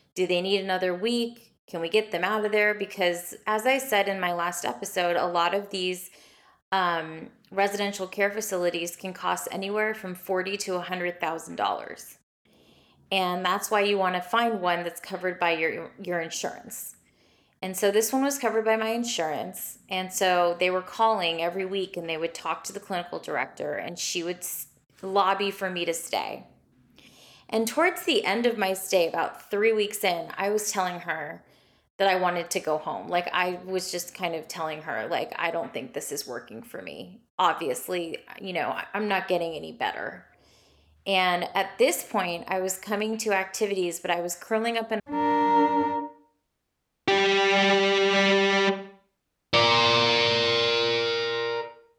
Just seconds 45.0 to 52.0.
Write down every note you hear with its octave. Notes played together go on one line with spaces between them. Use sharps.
D4 A#4
G3 G4
A#4 D5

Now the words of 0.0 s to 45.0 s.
Do they need another week? Can we get them out of there because as I said in my last episode, a lot of these um, residential care facilities can cost anywhere from forty to a hundred thousand dollars, and that's why you want to find one that's covered by your your insurance. And so this one was covered by my insurance, and so they were calling every week, and they would talk to the clinical director, and she would lobby for me to stay. And towards the end of my stay, about three weeks in, I was telling her that I wanted to go home. Like I was just kind of telling her like I don't think this is working for me. Obviously, you know, I'm not getting any better. And at this point, I was coming to activities, but I was curling up in